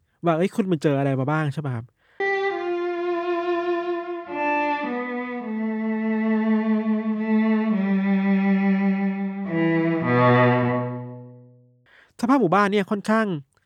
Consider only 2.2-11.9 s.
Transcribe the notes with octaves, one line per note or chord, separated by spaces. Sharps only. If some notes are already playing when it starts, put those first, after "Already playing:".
Already playing: G4
F4
D4
B3
A3
A3
G3
E3
B2